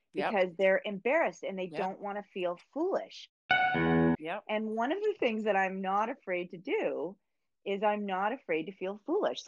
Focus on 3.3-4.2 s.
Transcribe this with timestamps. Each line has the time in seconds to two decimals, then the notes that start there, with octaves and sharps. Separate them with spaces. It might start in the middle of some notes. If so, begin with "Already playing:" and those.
3.51 F#5
3.74 E2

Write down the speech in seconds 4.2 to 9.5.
Yep. And one of the things that I'm not afraid to do is I'm not afraid to feel foolish.